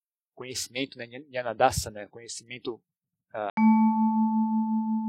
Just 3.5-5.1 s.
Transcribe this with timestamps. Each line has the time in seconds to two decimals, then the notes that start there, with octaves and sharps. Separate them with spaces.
3.57 A3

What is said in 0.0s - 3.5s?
conhecimento, né, Nyanadasa, né, conhecimento